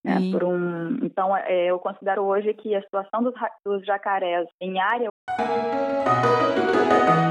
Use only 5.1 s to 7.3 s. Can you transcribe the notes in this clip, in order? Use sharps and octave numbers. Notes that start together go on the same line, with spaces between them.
F#5
A#3 E5 G#5
A#3
C#4
C#4
E5
B2 D#5 F#5
A#3 B4 D#5
C#4 E4
A#3 F#4
F#4
B3 E4 G#4
B3 D#5 F#5
E3 D#5 F#5